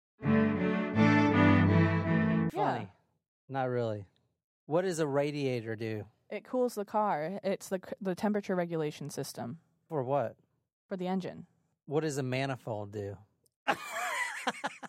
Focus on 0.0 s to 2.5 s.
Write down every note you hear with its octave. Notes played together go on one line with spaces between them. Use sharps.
G2 D3 A3
F#3 A3 D4
A2 E3 A3 D4 A4
G2 E3 B3 D4
E3 A3 E4
F#2 E3 A3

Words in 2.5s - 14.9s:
funny. Yeah. Not really. What does a radiator do? It cools the car. It's the the temperature regulation system For what? for the engine. What does a manifold do?